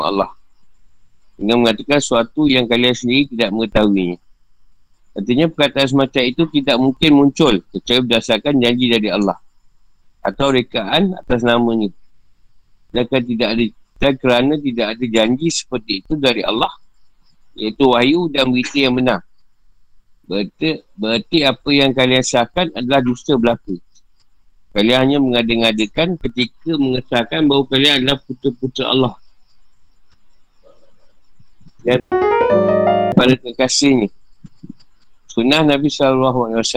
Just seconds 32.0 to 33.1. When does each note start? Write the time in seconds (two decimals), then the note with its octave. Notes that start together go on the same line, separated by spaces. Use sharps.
32.12 F#4
32.22 G#4
32.31 A#4
32.41 B4
32.50 G#2 F#3 D5
32.68 D#5
32.87 F5